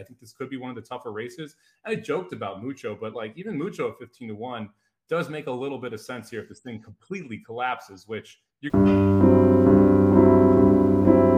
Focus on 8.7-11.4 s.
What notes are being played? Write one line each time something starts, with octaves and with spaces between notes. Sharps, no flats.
G2
F#3 C4 E4
G2
F#3 C4 E4
G2
F#3 C4 E4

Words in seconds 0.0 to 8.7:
I think this could be one of the tougher races. And I joked about Mucho, but like even Mucho at 15 to 1 does make a little bit of sense here if this thing completely collapses, which you're